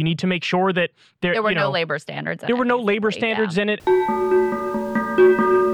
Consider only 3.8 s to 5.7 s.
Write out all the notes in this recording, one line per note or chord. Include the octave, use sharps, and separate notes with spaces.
F#4 A5
A3
F#4
A3
A3
A3
F#4
A3